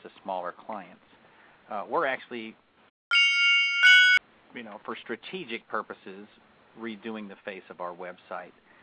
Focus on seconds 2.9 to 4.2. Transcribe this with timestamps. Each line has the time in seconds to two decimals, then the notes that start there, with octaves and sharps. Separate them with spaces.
3.11 F6 C#7 F7
3.83 F#6 C#7 F#7